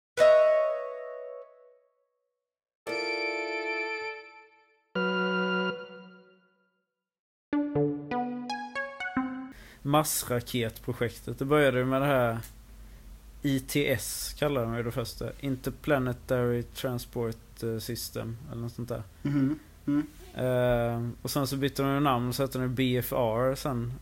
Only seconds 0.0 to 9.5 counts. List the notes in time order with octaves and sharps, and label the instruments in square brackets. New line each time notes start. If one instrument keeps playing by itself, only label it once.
[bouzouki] B4 C#5 D#5 E5
[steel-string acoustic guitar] E4 F4 [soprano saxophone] A4 [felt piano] A#4 D5 [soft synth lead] D7
[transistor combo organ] F#3 B4 F6
[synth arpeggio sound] D4
D3
B3
G#5
C#5
F#5
C4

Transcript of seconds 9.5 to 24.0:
Mars-raketprojektet. Det började ju med det här ITS kallar de det första. Interplanetary Transport eh, System. Eller något sånt där. Mm-hmm. Mhm. Eh, och sen så bytte de namn och så hette den BFR sen.